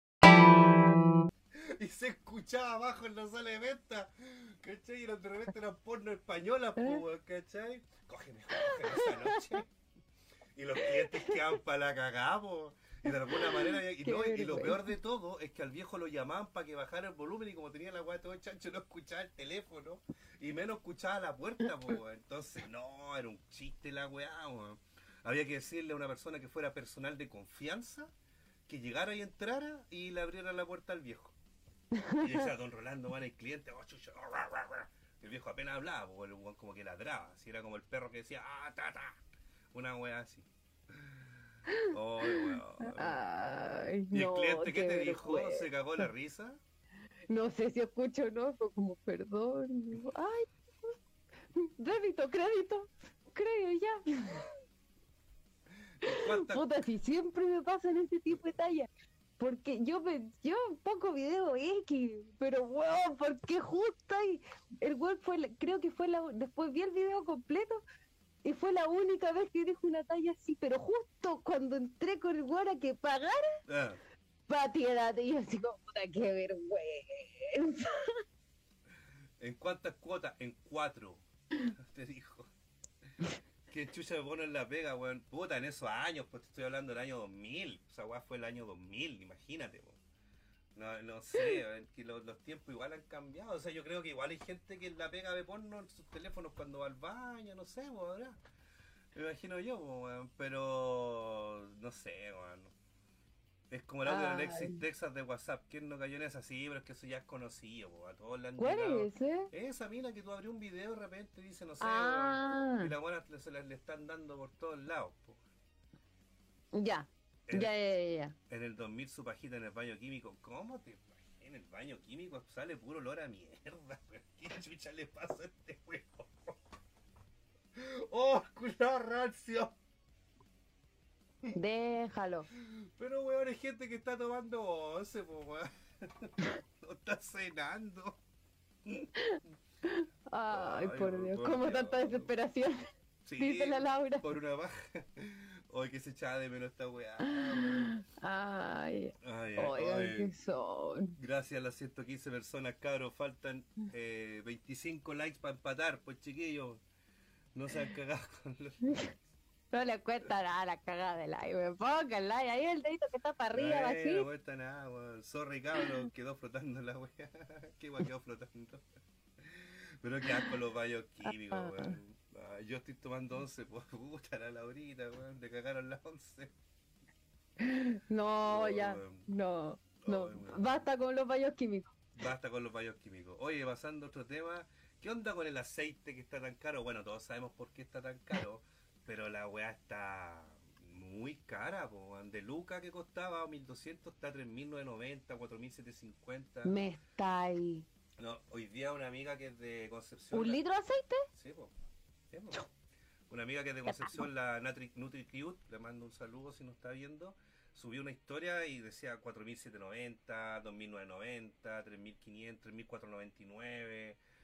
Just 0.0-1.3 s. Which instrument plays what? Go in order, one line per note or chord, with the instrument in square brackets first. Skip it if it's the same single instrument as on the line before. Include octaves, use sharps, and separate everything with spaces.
[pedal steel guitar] E3 B5 [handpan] F3 [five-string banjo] G3 G4 A4 [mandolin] E4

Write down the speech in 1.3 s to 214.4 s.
Y se escuchaba abajo en la sala de venta. ¿Cachai? Y eran- de repente eran porno españolas, po, weón, ¿cachai? Cógeme, cógeme esa noche. Y los clientes quedaban para la cagada, po. Y de alguna manera, y, no, y lo peor de todo es que al viejo lo llamaban para que bajara el volumen y como tenía la weá todo chancho, no escuchaba el teléfono y menos escuchaba la puerta, po. Entonces, no, era un chiste la weá. Había que decirle a una persona que fuera personal de confianza que llegara y entrara y le abriera la puerta al viejo. Y decía, don Rolando, van el cliente, oh, chucha, oh, ra, ra, ra". el viejo apenas hablaba, porque el weón como que ladraba, así era como el perro que decía, ah, ta, ta, una weá así. Oh, weón. Ay, ¿Y el no, cliente qué te dijo? ¿Se cagó la risa? No sé si escucho o no, fue como perdón. y digo, Ay, débito, crédito, creo ya. ¿Cuántas- Puta, si siempre me pasan ese tipo de tallas. Porque yo me, yo pongo video X, pero weón, ¿por qué justo ahí? El weón fue, creo que fue la, después vi el video completo Y fue la única vez que dijo una talla así, pero justo cuando entré con el weón a que pagara, Ah, patiedad. Y yo así como, puta, qué vergüenza. ¿En cuántas cuotas? En cuatro. Te dijo. Que chucha me pone en la pega, weón. Puta, en esos años, pues te estoy hablando del año 2000. O sea, weón, fue el año 2000, imagínate, weón. No, no sé, weón, que los, tiempos igual han cambiado. O sea, yo creo que igual hay gente que la pega de porno en sus teléfonos cuando va al baño, no sé, weón. ¿verdad? Me imagino yo, weón. Pero, no sé, weón. Es como el audio Ay. Alexis Texas de WhatsApp. ¿Quién no cayó en esa? Sí, pero es que eso ya es conocido, weón. A todos le han ¿Cuál llegado. es ese? Esa mina que tú abrió un video de repente dice, no sé, Ah. y la buena se la- le están dando por todos lados. po. Ya, ya, ya, ya, ya. En el 2000 su pajita en el baño químico. ¿Cómo te en el baño químico sale puro olor a mierda? ¿Qué chucha le pasa a este juego? ¡Oh, cuidado, rancio! Déjalo. Pero weón, hay gente que está tomando once, po, weón. No está cenando. Ay, Ay, por Dios, como tanta desesperación. Sí, Dice la Laura. Por una baja. Hoy que se echaba de menos esta weá. Ay, Ay, ay, oigan, ay. qué son. Gracias a las 115 personas, cabros. Faltan eh, 25 likes para empatar, pues chiquillos. No se han cagado con los. No le cuesta nada la cagada del like, weón. Ponga el like, ahí el dedito que está para arriba, así. no cuesta nada, weón. Sorry, cabrón. Quedó flotando la wea. Qué guay quedó flotando. Pero qué asco los baños químicos, Ah. weón. Ay, yo estoy tomando 11, pues puta la Laurita, weón. Le cagaron las 11. No, ya, weón. no, no. Basta con los baños químicos. Basta con los baños químicos. Oye, pasando a otro tema, ¿qué onda con el aceite que está tan caro? Bueno, todos sabemos por qué está tan caro, pero la weá está muy cara, po. De Luca que costaba 1200 está a 3990, 4750. Me está ahí. No, hoy día una amiga que es de Concepción. ¿Un la- litro de aceite? Sí, po. Sí, po. Una amiga que es de Concepción, la Natri, NutriCute, le mando un saludo si nos está viendo, subió una historia y decía 4.790, 2.990, 3.500, 3.499.